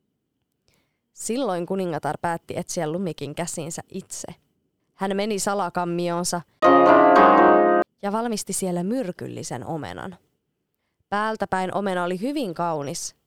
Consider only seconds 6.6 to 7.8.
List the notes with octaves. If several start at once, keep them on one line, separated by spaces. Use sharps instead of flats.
C#3 F3 D#5
F3 D4 E4
D#3 F#3 G#3 D#4
F3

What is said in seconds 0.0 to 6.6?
Silloin kuningatar päätti etsiä lumikin käsinsä itse. Hän meni salakammionsa